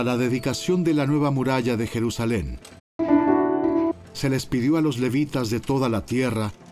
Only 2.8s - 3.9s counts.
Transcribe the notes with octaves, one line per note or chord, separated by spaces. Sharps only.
E4
D4
E4
F#4
E4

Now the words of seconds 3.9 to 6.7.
se les pidió a los levitas de toda la tierra